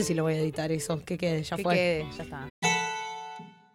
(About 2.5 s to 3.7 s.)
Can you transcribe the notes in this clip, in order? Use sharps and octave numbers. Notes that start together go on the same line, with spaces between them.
A4 F#5 A5 B5